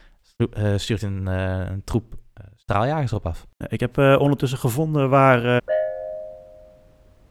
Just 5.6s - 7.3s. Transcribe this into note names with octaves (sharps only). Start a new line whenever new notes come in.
C5 D#5 F5 G5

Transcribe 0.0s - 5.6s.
stu- stuurt een, een troep straaljagers erop af. Ik heb ondertussen gevonden waar